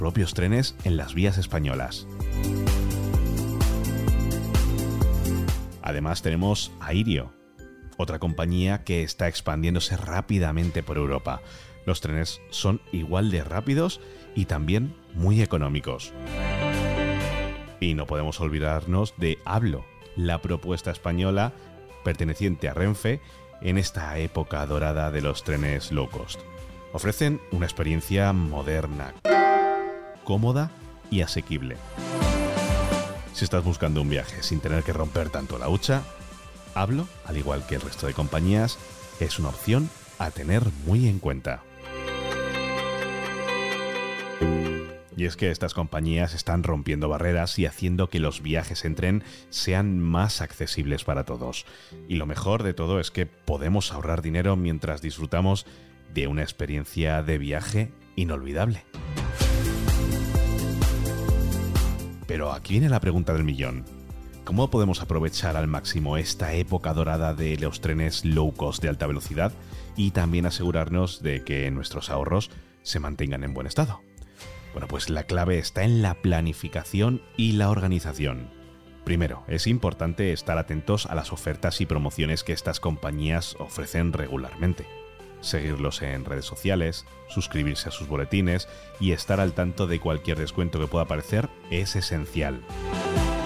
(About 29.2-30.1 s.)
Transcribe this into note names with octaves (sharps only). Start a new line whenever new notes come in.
F4 G4 D#5